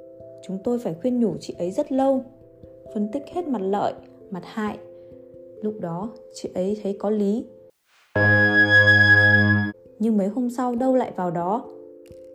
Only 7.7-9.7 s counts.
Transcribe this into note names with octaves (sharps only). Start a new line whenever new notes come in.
G#2 G#6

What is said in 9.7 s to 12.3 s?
nhưng mấy hôm sau đâu lại vào đó